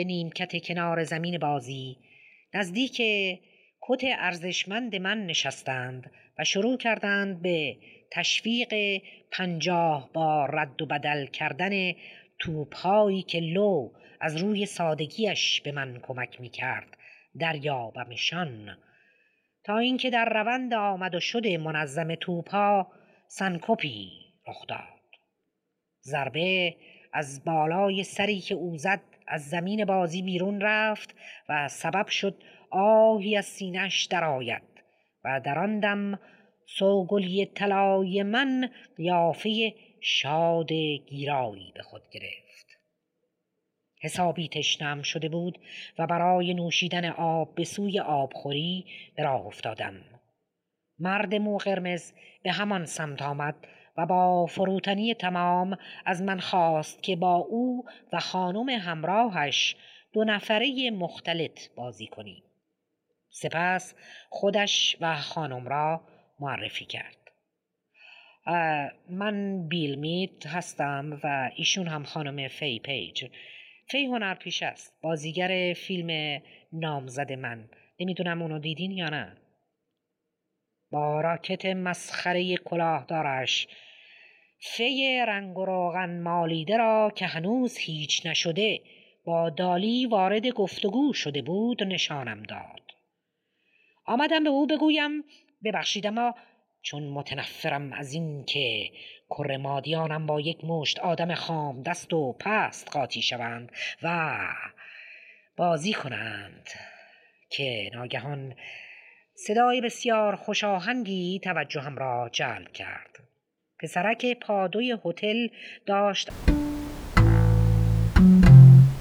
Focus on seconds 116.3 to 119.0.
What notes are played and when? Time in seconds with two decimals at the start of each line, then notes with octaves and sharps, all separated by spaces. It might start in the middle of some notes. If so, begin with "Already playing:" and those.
116.48 D4
117.17 A1
118.16 F#3
118.43 C3 F3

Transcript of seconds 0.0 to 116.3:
نیمکت کنار زمین بازی. نزدیک کت ارزشمند من نشستند و شروع کردند به تشویق پنجاه با رد و بدل کردن توپهایی که لو از روی سادگیش به من کمک می کرد دریابمشان. تا اینکه در روند آمد و شد منظم توپها سنکوپی رخ داد. ضربه از بالای سری که او زد از زمین بازی بیرون رفت و سبب شد آهی از سینش درآید و در آن دم سوگلی طلای من قیافه شاد گیرایی به خود گرفت. حسابی تشنم شده بود و برای نوشیدن آب به سوی آبخوری به راه افتادم. مرد مو قرمز به همان سمت آمد و با فروتنی تمام از من خواست که با او و خانم همراهش دو نفره مختلط بازی کنیم. سپس خودش و خانم را معرفی کرد. من بیل میت هستم و ایشون هم خانم فی پیج. فی هنرپیش است بازیگر فیلم نامزد من. نمی‌دونم اونو دیدین یا نه؟ با راکت مسخره کلاهدارش. فی رنگ و روغن مالیده را که هنوز هیچ نشده با دالی وارد گفتگو شده بود نشانم داد. آمدم به او بگویم ببخشید اما چون متنفرم از این که کر مادیانم با یک مشت آدم خام دست و پست قاطی شوند و بازی کنند که ناگهان صدای بسیار خوشاهنگی توجهم را جلب کرد. پسرک پادوی هتل داشت